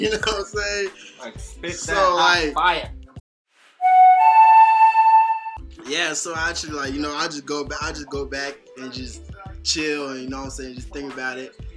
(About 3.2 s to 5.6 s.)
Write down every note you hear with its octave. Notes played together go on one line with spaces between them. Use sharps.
F#5
A5